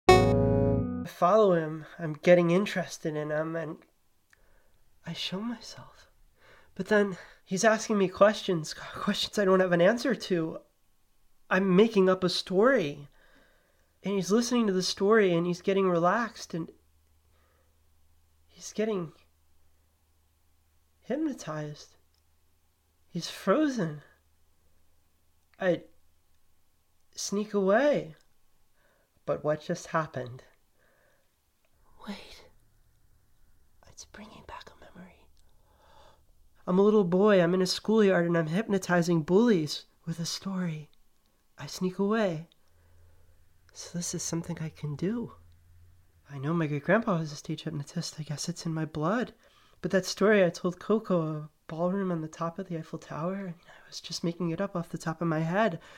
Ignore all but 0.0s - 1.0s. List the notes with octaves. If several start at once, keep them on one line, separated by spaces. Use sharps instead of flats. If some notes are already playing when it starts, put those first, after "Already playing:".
A1 F#2 C#3 B3 F#4